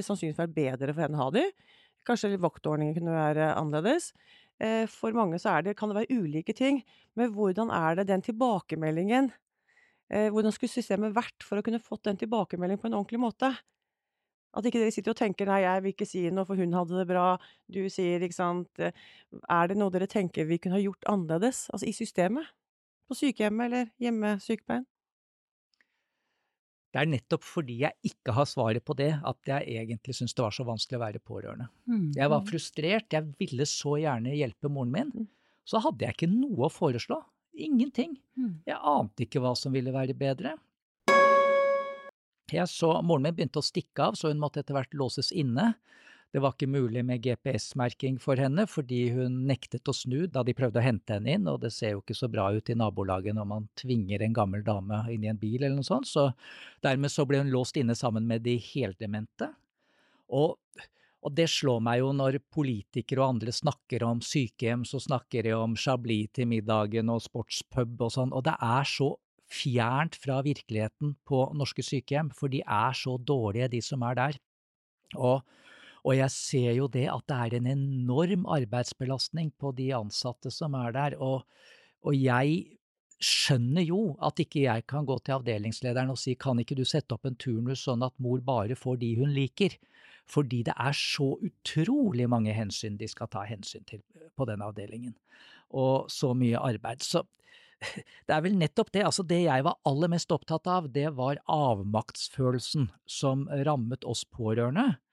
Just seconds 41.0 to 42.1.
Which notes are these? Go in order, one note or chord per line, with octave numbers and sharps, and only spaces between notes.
C#5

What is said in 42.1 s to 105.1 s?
Jeg så Moren min begynte å stikke av, så hun måtte etter hvert låses inne. Det var ikke mulig med GPS-merking for henne, fordi hun nektet å snu da de prøvde å hente henne inn, og det ser jo ikke så bra ut i nabolaget når man tvinger en gammel dame inn i en bil eller noe sånt, så dermed så ble hun låst inne sammen med de heldemente. Og, og det slår meg jo når politikere og andre snakker om sykehjem, så snakker de om Chablis til middagen og sportspub og sånn, og det er så fjernt fra virkeligheten på norske sykehjem, for de er så dårlige, de som er der. Og, og jeg ser jo det at det er en enorm arbeidsbelastning på de ansatte som er der, og, og jeg skjønner jo at ikke jeg kan gå til avdelingslederen og si kan ikke du sette opp en turnus sånn at mor bare får de hun liker, fordi det er så utrolig mange hensyn de skal ta hensyn til på den avdelingen, og så mye arbeid. Så det er vel nettopp det, altså det jeg var aller mest opptatt av, det var avmaktsfølelsen som rammet oss pårørende,